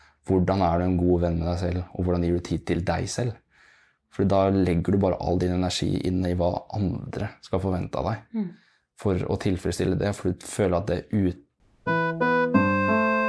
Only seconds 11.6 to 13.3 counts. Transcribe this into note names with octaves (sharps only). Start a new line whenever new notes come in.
E3 B4
B3 B4
G2 C5
A3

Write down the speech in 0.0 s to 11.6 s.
hvordan er du en god venn med deg selv, og hvordan gir du tid til deg selv. For da legger du bare all din energi inn i hva andre skal forvente av deg. For å tilfredsstille det, for du føler at det ut,